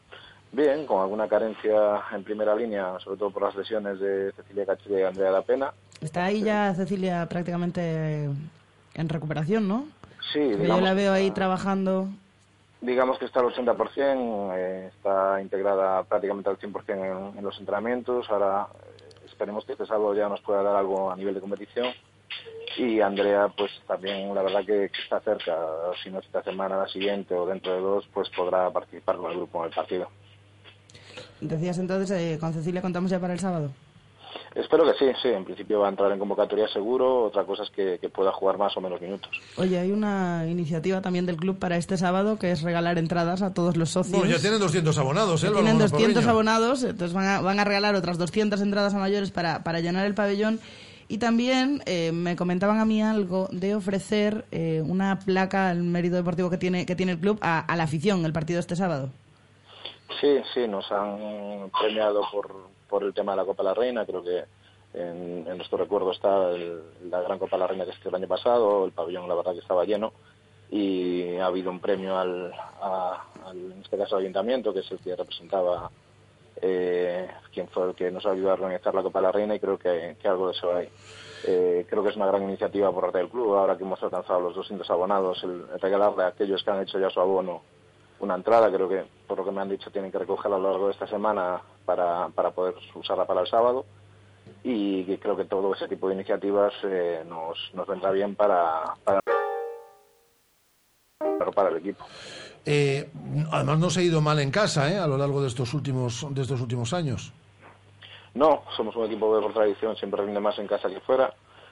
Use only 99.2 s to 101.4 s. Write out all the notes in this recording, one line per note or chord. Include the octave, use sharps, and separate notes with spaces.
G#4 A#4 C#5 D5 G5 A5
D#4 G4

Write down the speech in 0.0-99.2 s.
Bien, con alguna carencia en primera línea, sobre todo por las lesiones de Cecilia Cachilla y Andrea La Pena. Está ahí ya Cecilia prácticamente en recuperación, ¿no? Sí, yo la veo ahí trabajando. digamos que está al 80%, eh, está integrada prácticamente al 100% en, en los entrenamientos. Ahora esperemos que este sábado ya nos pueda dar algo a nivel de competición. Y Andrea, pues también la verdad que, está cerca. Si no esta semana, la siguiente o dentro de dos, pues podrá participar con el grupo en el partido. Decías entonces, eh, con Cecilia contamos ya para el sábado. Espero que sí, sí. En principio va a entrar en convocatoria seguro. Otra cosa es que, que pueda jugar más o menos minutos. Oye, hay una iniciativa también del club para este sábado que es regalar entradas a todos los socios. No, ya tienen 200 abonados, ¿eh? Tienen Balonmano 200 Porriño. abonados, entonces van a, van a regalar otras 200 entradas a mayores para, para llenar el pabellón. Y también eh, me comentaban a mí algo de ofrecer eh, una placa al mérito deportivo que tiene, que tiene el club a, a la afición el partido este sábado. Sí, sí, nos han premiado por, por el tema de la Copa de la Reina. Creo que en, en nuestro recuerdo está el- la Gran Copa de la Reina que es el año pasado. El pabellón, la verdad, que estaba lleno. Y ha habido un premio al, en este caso, al ayuntamiento, que es el que representaba eh, quien fue el que nos ayudó a organizar la Copa de la Reina. Y creo que, algo de eso hay. Eh, creo que es una gran iniciativa por parte del club. Ahora que hemos alcanzado los 200 abonados, el, el regalarle a aquellos que han hecho ya su abono una entrada, creo que por lo que me han dicho tienen que recogerla a lo largo de esta semana para, para poder usarla para el sábado y creo que todo ese tipo de iniciativas eh, nos, nos vendrá bien para, para